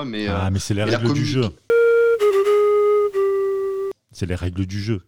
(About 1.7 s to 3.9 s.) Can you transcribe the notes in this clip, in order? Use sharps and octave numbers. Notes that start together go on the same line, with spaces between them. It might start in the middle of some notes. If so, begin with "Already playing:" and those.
Already playing: A#4
G#4
G4
G#4
G4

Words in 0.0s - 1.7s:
Mais ah, euh, mais c'est les règles du jeu.